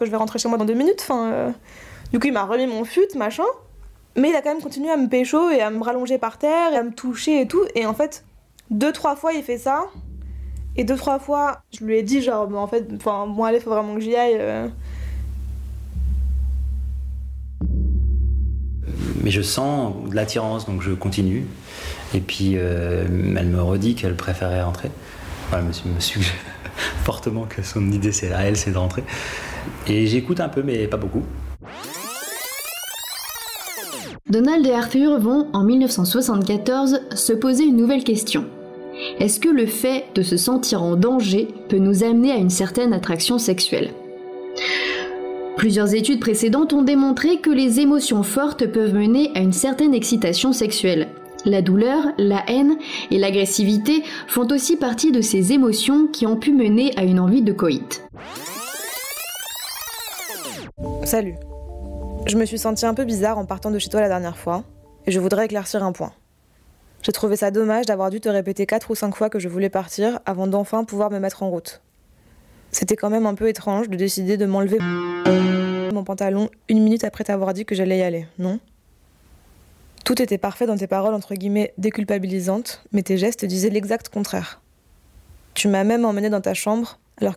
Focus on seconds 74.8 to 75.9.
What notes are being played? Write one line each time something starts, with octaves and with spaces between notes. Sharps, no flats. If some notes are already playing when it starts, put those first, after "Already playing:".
Already playing: F3
F#3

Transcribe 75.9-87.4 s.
mon pantalon une minute après t'avoir dit que j'allais y aller, non? Tout était parfait dans tes paroles entre guillemets déculpabilisantes, mais tes gestes disaient l'exact contraire. Tu m'as même emmené dans ta chambre alors